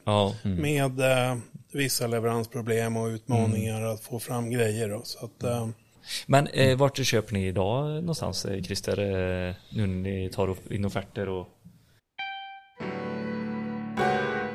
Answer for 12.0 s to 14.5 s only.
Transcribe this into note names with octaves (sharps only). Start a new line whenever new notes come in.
G5
D2 A2 F#3 G3 A3 B4
C#2 G#3 F#4 G4 A#4 B4 C#5